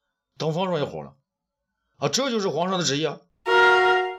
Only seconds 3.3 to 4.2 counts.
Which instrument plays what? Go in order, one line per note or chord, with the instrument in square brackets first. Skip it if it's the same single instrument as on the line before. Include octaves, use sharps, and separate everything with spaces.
[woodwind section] F#4 F5 [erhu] A#4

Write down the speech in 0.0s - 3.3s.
东方朔也火了。啊，这就是皇上的旨意啊！